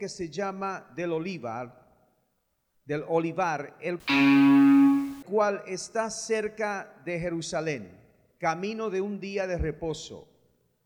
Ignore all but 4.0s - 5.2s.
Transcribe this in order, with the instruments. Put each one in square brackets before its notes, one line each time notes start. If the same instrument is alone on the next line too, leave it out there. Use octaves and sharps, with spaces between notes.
[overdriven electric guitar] C#3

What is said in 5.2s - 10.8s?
cual está cerca de Jerusalén, camino de un día de reposo.